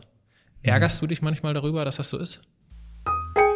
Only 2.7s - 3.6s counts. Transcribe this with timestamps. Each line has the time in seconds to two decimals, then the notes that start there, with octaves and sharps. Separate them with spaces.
2.71 A1
3.06 E2 D#6
3.36 B1 G#4 G5 C#7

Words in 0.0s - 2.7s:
Mhm. Ärgerst du dich manchmal darüber, dass das so ist?